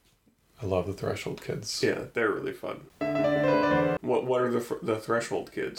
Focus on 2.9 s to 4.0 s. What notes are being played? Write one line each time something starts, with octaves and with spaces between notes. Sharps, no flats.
D3 E5
D3 E5
D5
D3
C5
B4
D3
D5
E2 C5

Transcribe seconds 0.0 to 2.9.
I love the Threshold Kids. Yeah, they're really fun.